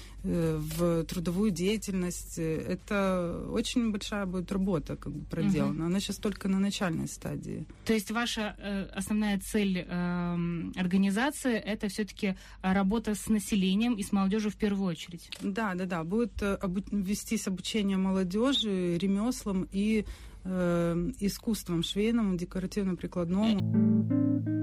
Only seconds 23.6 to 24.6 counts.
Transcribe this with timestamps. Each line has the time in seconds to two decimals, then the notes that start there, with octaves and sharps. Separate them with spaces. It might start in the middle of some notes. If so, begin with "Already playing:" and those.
Already playing: A2 E3
23.74 G3 A3
24.10 C4 D4
24.46 D#4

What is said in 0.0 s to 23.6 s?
э, в трудовую деятельность. Это очень большая будет работа как бы проделана. Угу. Она сейчас только на начальной стадии. То есть ваша э, основная цель э, организации это все-таки работа с населением и с молодежью в первую очередь? Да, да, да. Будет э, обу- вестись обучение молодежи ремеслам и э, искусством швейному, декоративно-прикладному.